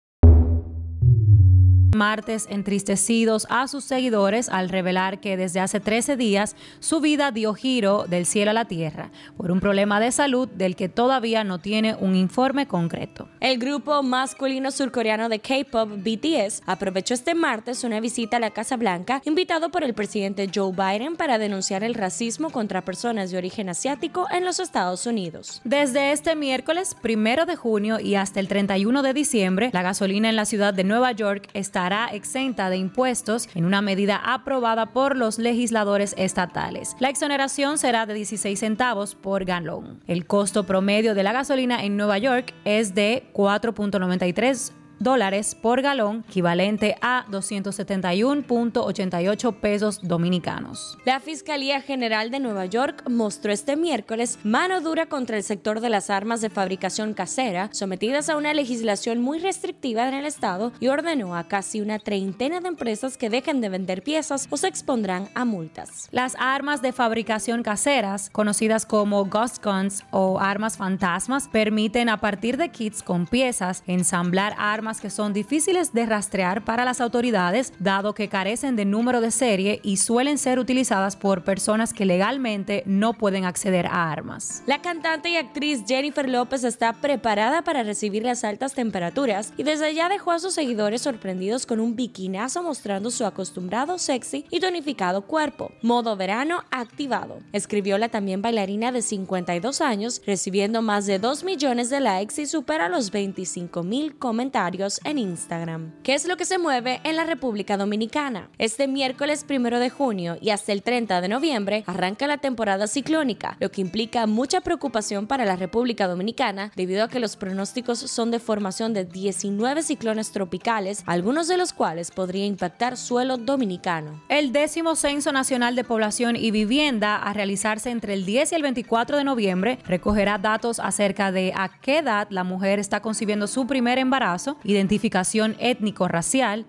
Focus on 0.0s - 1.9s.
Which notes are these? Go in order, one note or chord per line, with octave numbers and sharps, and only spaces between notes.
E2
B2
A2
G#2
F#2